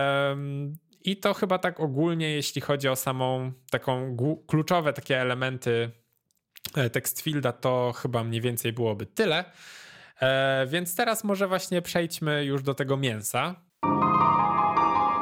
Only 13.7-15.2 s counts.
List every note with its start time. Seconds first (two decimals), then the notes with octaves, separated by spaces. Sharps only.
13.83 G2 D3 F3 G#3 A#5 D6
14.02 C6 D#6
14.14 C6
14.20 A#5 D6
14.39 G#5 C6
14.58 G#5 C6
14.77 A#5 D6
14.95 G#5 C6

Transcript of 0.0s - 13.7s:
I to chyba tak ogólnie, jeśli chodzi o samą taką kluczowe takie elementy e, text fielda, to chyba mniej więcej byłoby tyle. E, więc teraz może właśnie przejdźmy już do tego mięsa,